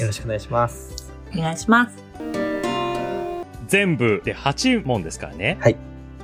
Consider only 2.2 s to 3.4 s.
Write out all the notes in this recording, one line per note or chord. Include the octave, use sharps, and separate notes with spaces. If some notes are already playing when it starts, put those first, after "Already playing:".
Already playing: A#3 D#4
G3
C3 F4
F2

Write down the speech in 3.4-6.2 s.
全部で8問ですからね。はい。